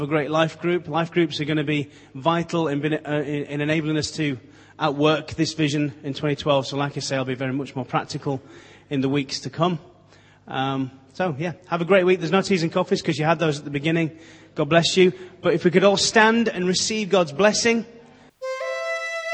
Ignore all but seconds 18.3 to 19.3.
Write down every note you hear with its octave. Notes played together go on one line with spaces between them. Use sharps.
C5
E5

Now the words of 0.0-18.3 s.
a great life group. Life groups are going to be vital in, uh, in enabling us to outwork this vision in 2012. So like I say, I'll be very much more practical in the weeks to come. Um, so yeah, have a great week. There's no teas and coffees because you had those at the beginning. God bless you. But if we could all stand and receive God's blessing,